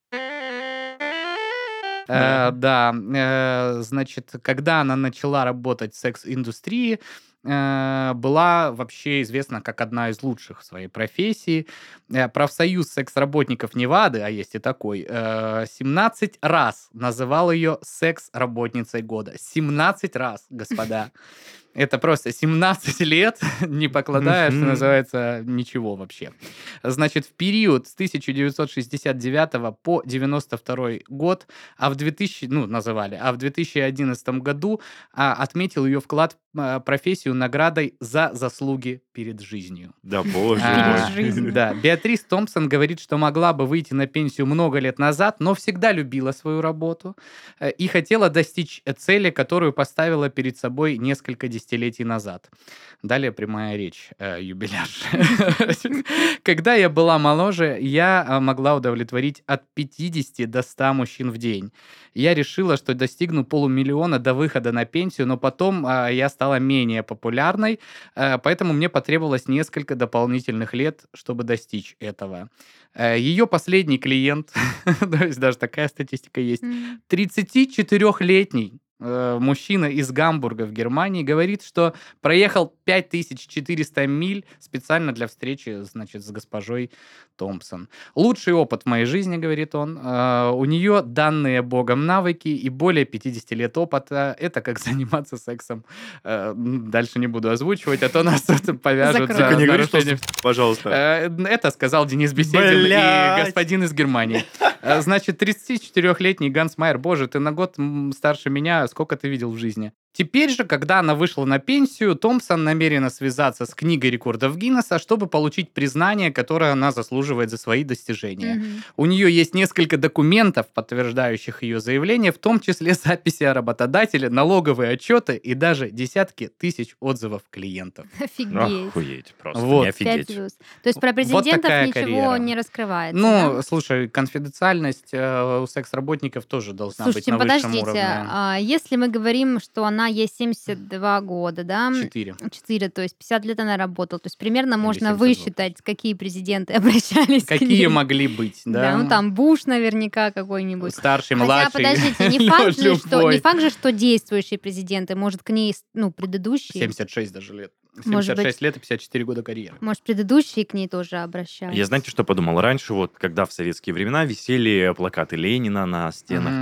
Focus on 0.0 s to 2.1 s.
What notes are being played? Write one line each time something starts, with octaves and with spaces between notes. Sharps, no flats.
B3
C4
D4
C4
B3
C4
D4
E4
F4
A4
B4
A4
G4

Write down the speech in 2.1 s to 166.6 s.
Э, да, э, значит, когда она начала работать в секс-индустрии, э, была вообще известна как одна из лучших в своей профессии. Э, Профсоюз секс-работников Невады, а есть и такой, э, 17 раз называл ее секс-работницей года. 17 раз, господа. Это просто 17 лет, не покладая, что называется, ничего вообще. Значит, в период с 1969 по 92 год, а в 2000, ну, называли, а в 2011 году а, отметил ее вклад в профессию наградой за заслуги перед жизнью. Да боже А, мой. Да, Беатрис Томпсон говорит, что могла бы выйти на пенсию много лет назад, но всегда любила свою работу э, и хотела достичь цели, которую поставила перед собой несколько десятилетий назад. Далее прямая речь э. Когда я была моложе, я э, могла удовлетворить от 50 до 100 мужчин в день. Я решила, что достигну полумиллиона до выхода на пенсию, но потом я стала менее популярной, э, поэтому мне потребовалось несколько дополнительных лет, чтобы достичь этого. Э, Ее последний клиент, то есть даже такая статистика есть, М. 34-летний э, мужчина из Гамбурга в Германии говорит, что проехал 5400 миль специально для встречи, значит, с госпожой Томпсон. Лучший опыт в моей жизни, говорит он. Э, У нее данные богом навыки и более 50 лет опыта. Это как заниматься сексом. Э, Дальше не буду озвучивать, а то нас тут повяжут Закрой. за Только не говори, что, нарушение пожалуйста. Э, Это сказал Денис Беседин и господин из Германии. Э, Значит, 34-летний Ганс Майер, боже, ты на год старше меня, сколько ты видел в жизни? Теперь же, когда она вышла на пенсию, Томпсон намерена связаться с книгой рекордов Гиннесса, чтобы получить признание, которое она заслуживает за свои достижения. Мгм. У нее есть несколько документов, подтверждающих ее заявление, в том числе записи о работодателе, налоговые отчеты и даже десятки тысяч отзывов клиентов. Офигеть. Охуеть просто, Вот. не офигеть. То есть про Вот президентов такая ничего карьера. не раскрывается. Ну, да? слушай, конфиденциальность э, у секс-работников тоже должна Слушайте, быть на высшем подождите, уровне. а если мы говорим, что она ей 72 года, да? Четыре. 4, то есть 50 лет она работала. То есть примерно Или можно 72. высчитать, какие президенты обращались к Какие могли быть, да? Да, ну там Буш наверняка какой-нибудь. Старший, Хотя, младший. подождите, не факт, же, что, не факт же, что действующие президенты, может, к ней, ну, предыдущие. 76 даже лет. Может 76 лет и 54 года карьеры. Может, предыдущие к ней тоже обращались. Я знаете, что подумал? Раньше, вот, когда в советские времена висели плакаты Ленина на стенах, Мгм.